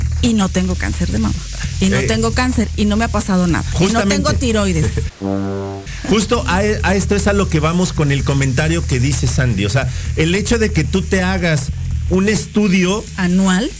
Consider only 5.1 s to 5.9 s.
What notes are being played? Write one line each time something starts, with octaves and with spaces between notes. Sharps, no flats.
G2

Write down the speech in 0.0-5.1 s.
Y no tengo cáncer de mama. Y no Eh, tengo cáncer y no me ha pasado nada. Y no Justamente. tengo tiroides.